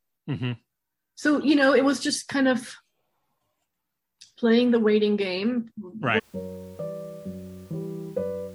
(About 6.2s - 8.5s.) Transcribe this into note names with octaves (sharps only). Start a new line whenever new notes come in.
F#2 A#4 C#5
E3 G3 B4 D5
F#2
E3 G3
F#2 B4 D5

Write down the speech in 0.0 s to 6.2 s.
Mm-hmm. So you know, it was just kind of playing the waiting game, Right.